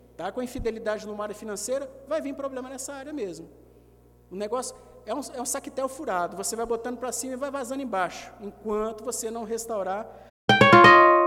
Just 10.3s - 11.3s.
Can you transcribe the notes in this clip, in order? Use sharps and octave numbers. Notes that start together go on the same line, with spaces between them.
G5
C#5
F4
D#5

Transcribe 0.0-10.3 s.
tá, com infidelidade numa área financeira, vai vir problema nessa área mesmo. O negócio é um, é um saquetel furado, você vai botando para cima e vai vazando embaixo, enquanto você não restaurar